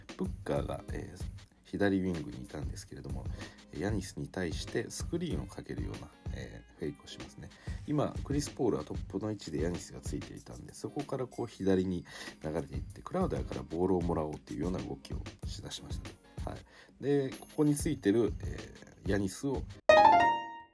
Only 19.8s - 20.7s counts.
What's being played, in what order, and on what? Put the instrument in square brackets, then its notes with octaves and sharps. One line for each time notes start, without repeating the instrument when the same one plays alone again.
[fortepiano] D#5
G#5
A5
F5
A#5